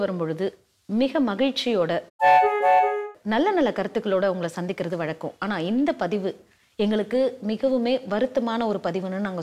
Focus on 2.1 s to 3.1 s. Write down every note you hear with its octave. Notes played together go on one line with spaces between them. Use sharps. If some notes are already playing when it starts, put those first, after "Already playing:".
C#5 F#5 A5
G#4
C#5 F#5 A5
G#4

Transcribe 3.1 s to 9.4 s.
நல்ல நல்ல கருத்துக்களோட உங்களை சந்திக்கிறது வழக்கம். ஆனால் இந்த பதிவு எங்களுக்கு மிகவுமே வருத்தமான ஒரு பதிவுன்னு நாங்கள்